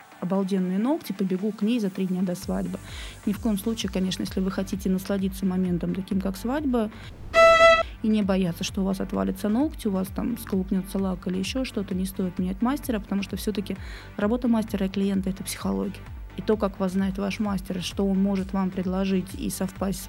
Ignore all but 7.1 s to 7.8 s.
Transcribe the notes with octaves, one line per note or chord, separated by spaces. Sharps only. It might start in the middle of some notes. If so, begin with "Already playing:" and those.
E5